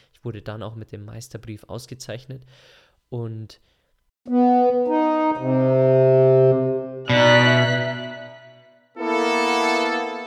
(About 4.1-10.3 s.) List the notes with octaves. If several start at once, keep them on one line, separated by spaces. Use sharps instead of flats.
B3
D#4
C3
B2 D#4 D5 F#6 B6
E5
A#3 B3 E4 A4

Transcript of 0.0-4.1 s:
Ich wurde dann auch mit dem Meisterbrief ausgezeichnet und